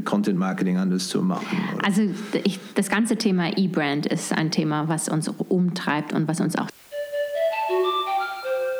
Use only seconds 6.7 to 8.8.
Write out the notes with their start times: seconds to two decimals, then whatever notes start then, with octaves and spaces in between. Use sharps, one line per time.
6.92 D5
7.12 D5
7.35 E5
7.51 A5
7.69 F#4
7.83 D6
8.06 G5
8.20 F6
8.44 C5